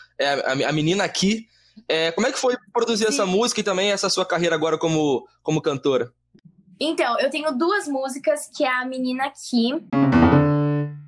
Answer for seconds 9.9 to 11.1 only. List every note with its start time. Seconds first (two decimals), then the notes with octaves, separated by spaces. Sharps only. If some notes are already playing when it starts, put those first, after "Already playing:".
9.93 C#3
10.02 C3
10.12 E2
10.22 F2
10.32 D3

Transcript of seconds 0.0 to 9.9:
é a, a Menina Aqui. É, como é que foi produzir Sim. essa música e também essa sua carreira agora como, como cantora? Então, eu tenho duas músicas, que é a Menina Aqui.